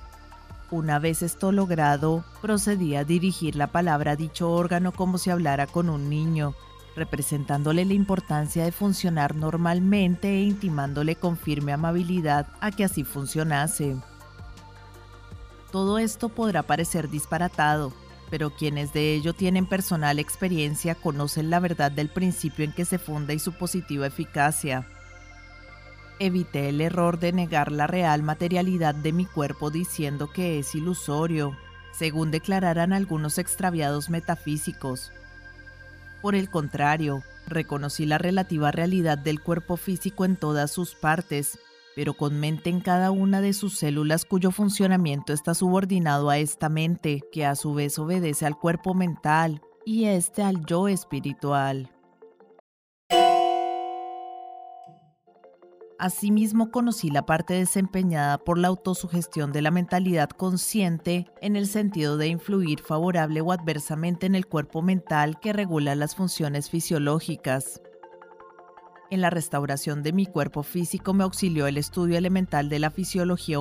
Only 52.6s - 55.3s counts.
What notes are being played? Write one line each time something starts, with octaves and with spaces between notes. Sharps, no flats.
F4 F#4 B4 C5 E5 F5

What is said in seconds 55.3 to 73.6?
Asimismo conocí la parte desempeñada por la autosugestión de la mentalidad consciente en el sentido de influir favorable o adversamente en el cuerpo mental que regula las funciones fisiológicas. En la restauración de mi cuerpo físico me auxilió el estudio elemental de la fisiología